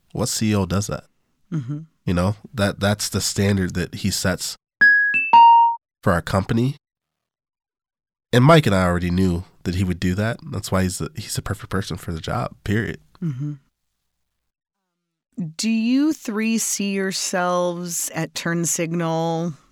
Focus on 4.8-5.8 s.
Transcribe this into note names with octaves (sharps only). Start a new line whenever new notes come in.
G#6
E7
A#5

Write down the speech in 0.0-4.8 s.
What CEO does that? Mm-hmm. You know, that that's the standard that he sets